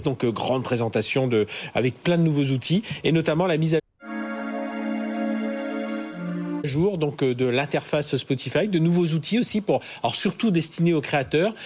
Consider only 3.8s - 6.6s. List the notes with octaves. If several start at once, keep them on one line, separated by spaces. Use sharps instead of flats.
A3 C#4 D#4 C#5 F5
F3 D4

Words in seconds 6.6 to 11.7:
jour donc de l'interface Spotify, de nouveaux outils aussi pour, alors surtout destinés aux créateurs,